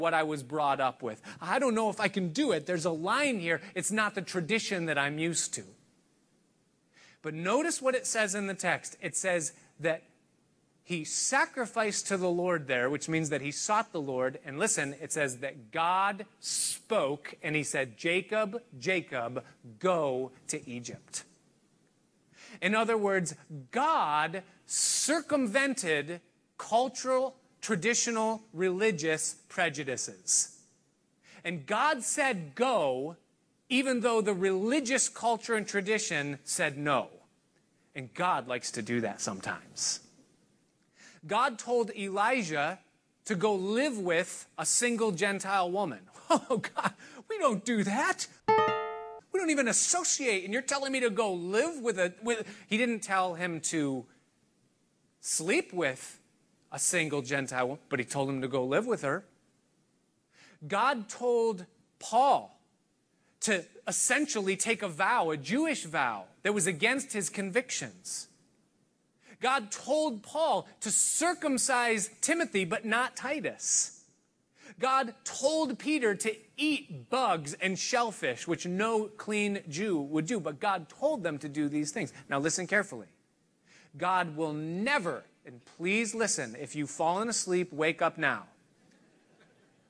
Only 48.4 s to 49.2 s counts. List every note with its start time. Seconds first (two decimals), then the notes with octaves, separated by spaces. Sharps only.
48.48 A4
48.58 D#5
48.68 F5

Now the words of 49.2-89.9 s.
We don't even associate. And you're telling me to go live with a. With, he didn't tell him to sleep with a single Gentile woman, but he told him to go live with her. God told Paul to essentially take a vow, a Jewish vow, that was against his convictions. God told Paul to circumcise Timothy, but not Titus. God told Peter to eat bugs and shellfish, which no clean Jew would do, but God told them to do these things. Now listen carefully. God will never, and please listen, if you've fallen asleep, wake up now.